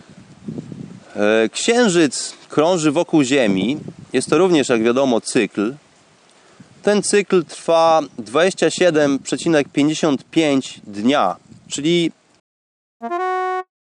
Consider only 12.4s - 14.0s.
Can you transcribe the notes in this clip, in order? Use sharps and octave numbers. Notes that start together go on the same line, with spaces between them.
A#3
F4
F#4